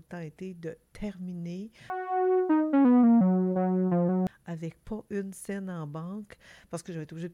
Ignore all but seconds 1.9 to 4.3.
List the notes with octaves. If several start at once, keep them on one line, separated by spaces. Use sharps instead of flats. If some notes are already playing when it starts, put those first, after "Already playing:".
Already playing: F#4
D#4
C#4
B3
A#3
F#3
F#3
F3
F#3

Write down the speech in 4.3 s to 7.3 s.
avec pas une scène en banque parce que j'avais été obligée de